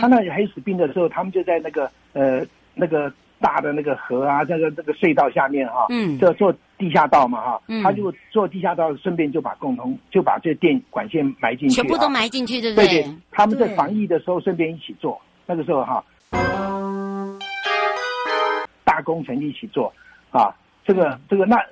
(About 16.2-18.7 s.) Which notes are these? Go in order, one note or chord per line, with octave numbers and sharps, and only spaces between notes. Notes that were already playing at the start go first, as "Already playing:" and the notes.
A#1 F#2 F#3 B3 C5 G#6
G3
G5
G4 G#4 D#5 F5 G5 G#5
B4 D#6 G6
D#4 G#4 A4 B4 G5 C6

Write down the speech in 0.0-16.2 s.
他那黑死病的时候，他们就在那个呃那个大的那个河啊，那个那个隧道下面哈，嗯，就做地下道嘛哈，他就做地下道，顺便就把共同就把这电管线埋进去，全部都埋进去，对不对？对，他们在防疫的时候顺便一起做，那个时候哈，